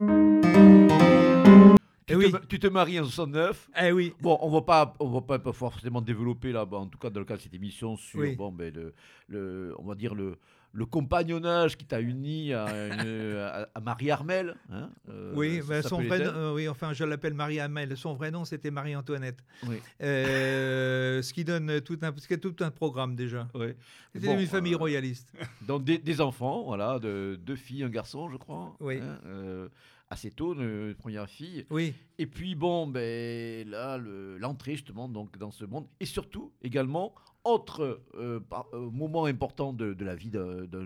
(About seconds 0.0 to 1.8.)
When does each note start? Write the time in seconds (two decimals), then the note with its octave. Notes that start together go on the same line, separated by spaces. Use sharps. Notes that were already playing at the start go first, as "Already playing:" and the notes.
Already playing: G#3
0.08 D#4
0.43 F3
0.54 G3 D#4
0.89 D#3
0.99 F3 C4
1.45 G3 G#3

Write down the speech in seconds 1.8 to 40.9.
Tu, oui. te, tu, te, maries en 69. Eh oui. Bon, on va pas, on va pas, pas forcément développer là, en tout cas dans le cas de cette émission sur, oui. bon, ben, le, le, on va dire le, le compagnonnage qui t'a uni à, une, à, Marie Armel. Hein, euh, oui, bah, son vrai euh, oui, enfin je l'appelle Marie Armel. Son vrai nom c'était Marie-Antoinette. Oui. Euh, ce qui donne tout un, tout programme déjà. Oui. C'était bon, une famille royaliste. Donc des, des, enfants, voilà, de, deux filles, un garçon, je crois. Oui. Hein, assez tôt, une première fille. Oui. Et puis bon, ben là, l'entrée justement donc dans ce monde et surtout également autre euh, euh, moment important de, de la vie d'un